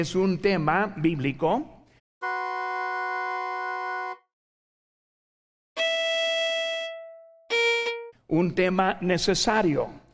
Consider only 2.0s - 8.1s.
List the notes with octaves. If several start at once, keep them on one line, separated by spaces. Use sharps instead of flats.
F#4 B4 C6
E5
A#4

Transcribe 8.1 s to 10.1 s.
un tema necesario.